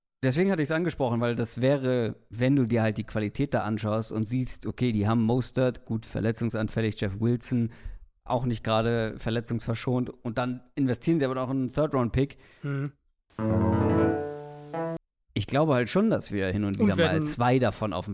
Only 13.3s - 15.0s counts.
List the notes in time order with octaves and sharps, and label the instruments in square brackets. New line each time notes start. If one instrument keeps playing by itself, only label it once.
[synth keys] A2
F#2
F#2
B2
D3
E3
D3
E3